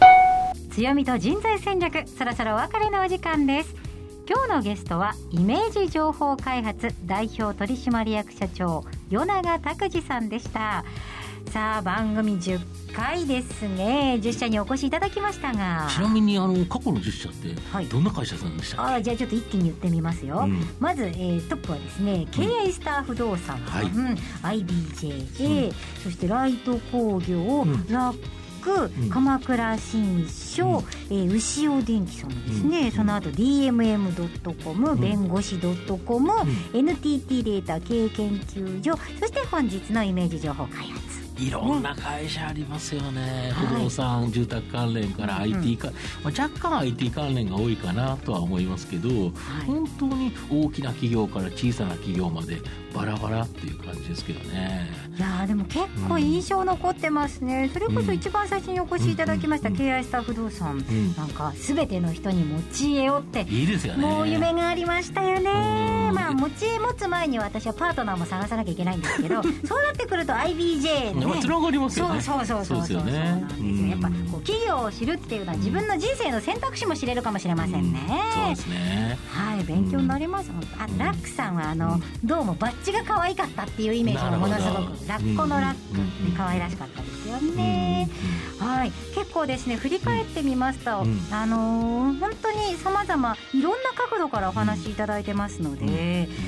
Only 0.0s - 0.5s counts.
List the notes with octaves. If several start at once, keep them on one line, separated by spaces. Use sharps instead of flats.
F#5